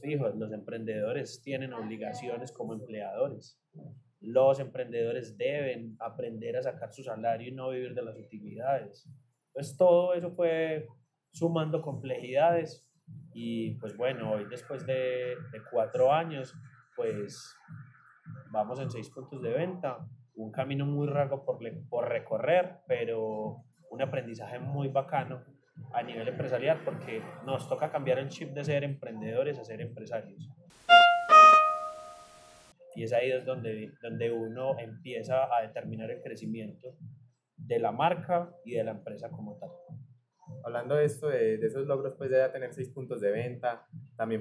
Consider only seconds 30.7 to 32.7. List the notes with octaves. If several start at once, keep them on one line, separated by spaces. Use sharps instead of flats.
F5
D#5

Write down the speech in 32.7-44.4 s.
Y es ahí es donde, donde uno empieza a determinar el crecimiento de la marca y de la empresa como tal hablando de esto, de, de, esos logros, pues ya tener seis puntos de venta, también